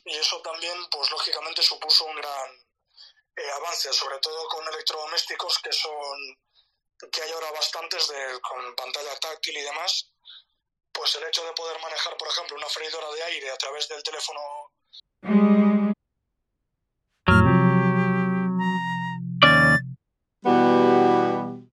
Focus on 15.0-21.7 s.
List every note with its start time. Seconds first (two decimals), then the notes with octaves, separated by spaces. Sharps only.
15.25 G3 G#3
17.28 F2 A2 F#3 F6
17.45 C3 F3 G4
18.58 A#5
19.43 D#2 C#4 D5 A6
20.46 B2 E3 G3 B3 F#4 G4